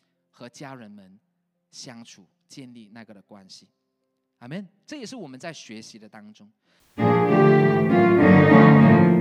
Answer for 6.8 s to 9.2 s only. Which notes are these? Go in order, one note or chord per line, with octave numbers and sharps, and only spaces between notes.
A#2 F3 A#3 D4 G#4
D3 F3 A3 G4
G#2 E3 A3
A2 F#3 A#3 C#4 F4
G2 D3 F#3 A#3 C#4 D#4
D3 F3 A3 C#4
A2 F3 A#3